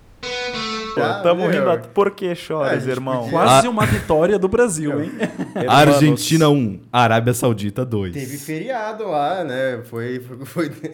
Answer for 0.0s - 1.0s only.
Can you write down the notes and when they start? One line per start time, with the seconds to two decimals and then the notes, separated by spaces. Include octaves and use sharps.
0.23 B3
0.55 A3